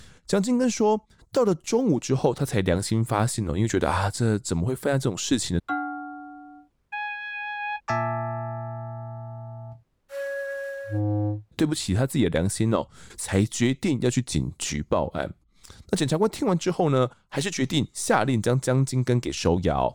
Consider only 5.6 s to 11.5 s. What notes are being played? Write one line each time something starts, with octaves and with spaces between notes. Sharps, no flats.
D4 F#5 C#6 F6
G#5
A#2 E5 G#5 A5 D6
C#5
G#2